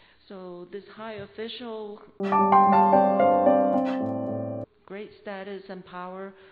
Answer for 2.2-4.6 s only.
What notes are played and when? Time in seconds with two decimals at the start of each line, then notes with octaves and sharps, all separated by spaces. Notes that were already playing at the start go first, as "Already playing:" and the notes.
Already playing: G3
2.32 A5 D6
2.39 G3
2.52 G5 C6
2.66 G3
2.72 F5 A5
2.92 C4 D5 G5
3.20 G2 C5 F5
3.46 C4 D5
3.74 C4
4.00 A2
4.27 A2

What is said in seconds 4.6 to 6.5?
great status and power,